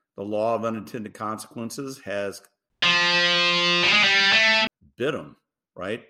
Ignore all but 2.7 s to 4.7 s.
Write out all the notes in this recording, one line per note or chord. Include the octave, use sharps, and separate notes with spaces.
F3
G3
G#3
G3
A3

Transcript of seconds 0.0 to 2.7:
the law of unintended consequences has